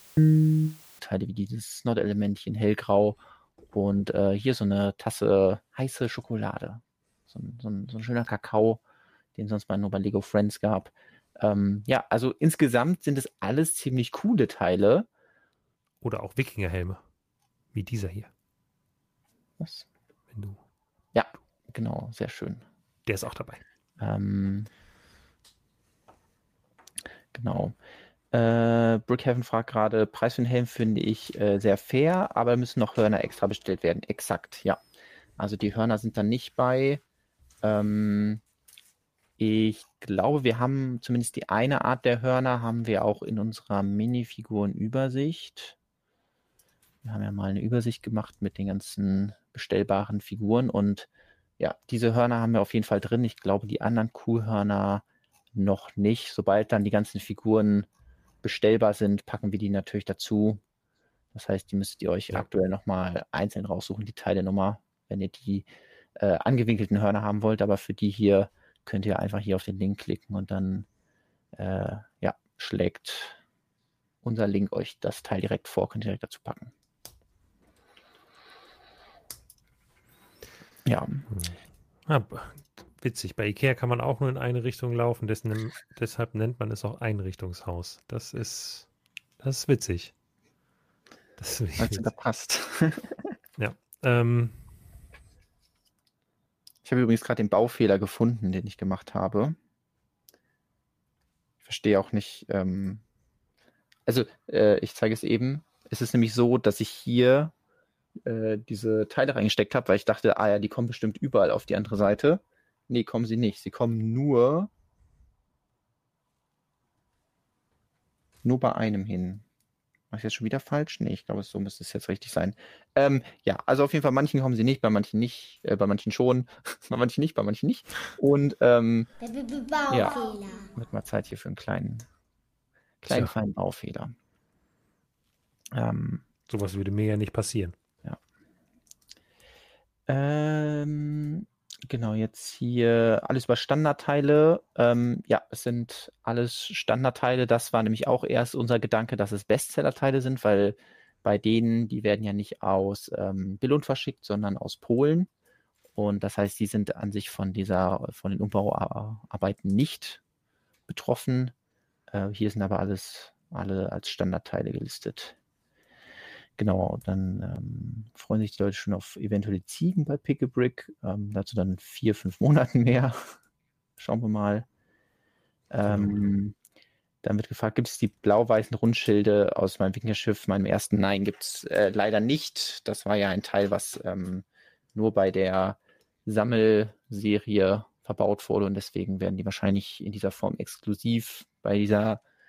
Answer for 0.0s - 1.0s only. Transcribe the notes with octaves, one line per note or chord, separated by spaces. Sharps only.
D#3